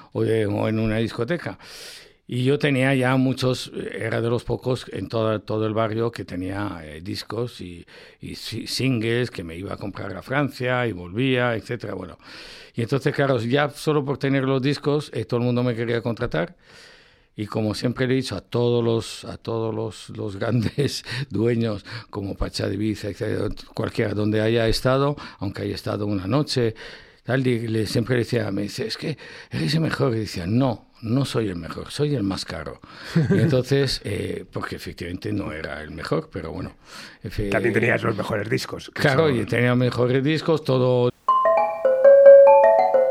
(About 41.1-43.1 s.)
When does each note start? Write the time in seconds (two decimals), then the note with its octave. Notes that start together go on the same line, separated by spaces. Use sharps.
41.28 C6
41.45 E5
41.57 G#5
41.85 C5
42.04 C#5
42.26 C#5
42.47 A5
42.64 E5
42.79 F#5
42.94 C5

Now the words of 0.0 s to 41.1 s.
de, o en una discoteca. Y yo tenía ya muchos, era de los pocos en todo, todo el barrio que tenía eh, discos y, y, singles que me iba a comprar a Francia y volvía, etcétera. Bueno, y entonces, claro, ya solo por tener los discos, eh, todo el mundo me quería contratar. Y como siempre le he dicho a todos los, a todos los, los grandes dueños, como Pachá de Ibiza, etcétera, cualquiera, donde haya estado, aunque haya estado una noche, tal, y le, siempre decía, me dice, es que eres el mejor. Y decía, no, no soy el mejor, soy el más caro. Y entonces, eh, porque efectivamente no era el mejor, pero bueno. También tenías los mejores discos. Claro, son... y tenía mejores discos, todo